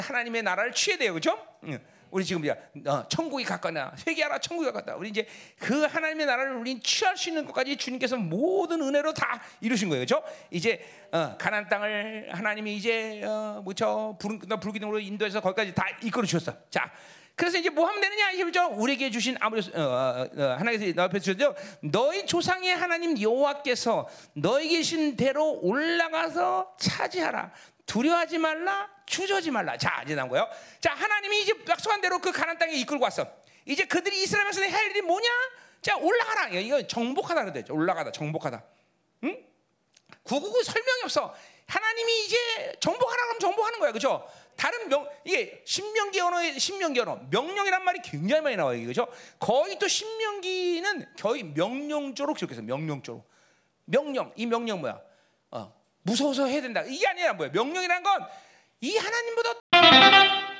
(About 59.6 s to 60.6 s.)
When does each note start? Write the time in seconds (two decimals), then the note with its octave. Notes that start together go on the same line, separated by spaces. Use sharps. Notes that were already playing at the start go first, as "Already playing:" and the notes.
59.73 F4
59.83 E4
59.92 C4
60.02 G4
60.13 G4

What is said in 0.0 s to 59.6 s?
하나님의 나라를 취해야 돼요, 그렇죠? 음. 우리 지금 이제 어, 천국이 가까나 회개하라 천국이 가깝다. 우리 이제 그 하나님의 나라를 우린 취할 수 있는 것까지 주님께서 모든 은혜로 다 이루신 거예요, 그렇죠? 이제 어, 가나안 땅을 하나님이 이제 어, 뭐죠 불기둥으로 인도해서 거기까지 다 이끌어 주셨어. 자. 그래서 이제 뭐 하면 되느냐 이죠 우리에게 주신 아무리 어, 어, 어, 하나님께서 너 앞에 주셨죠. 너희 조상의 하나님 여호와께서 너희 계신 대로 올라가서 차지하라. 두려워하지 말라, 주저하지 말라. 자, 이제 나온 거예요. 자, 하나님이 이제 약속한 대로 그 가난 땅에 이끌고 왔어. 이제 그들이 이스라엘에서 할 일이 뭐냐? 자, 올라가라. 이거 정복하다 그러죠. 올라가다, 정복하다. 응? 구구구 설명이 없어. 하나님이 이제 정복하라 그러면 정복하는 거야. 그죠? 다른 명, 이게 신명기 언어의 신명기 언어, 명령이란 말이 굉장히 많이 나와요. 그죠? 거의 또 신명기는 거의 명령조로 기록해서 명령조로. 명령, 이 명령 뭐야? 어, 무서워서 해야 된다. 이게 아니라 뭐야? 명령이란 건이 하나님보다